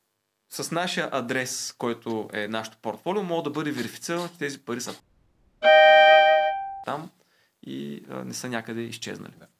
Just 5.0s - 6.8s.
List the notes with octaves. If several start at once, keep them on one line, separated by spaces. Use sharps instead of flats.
D#5 G5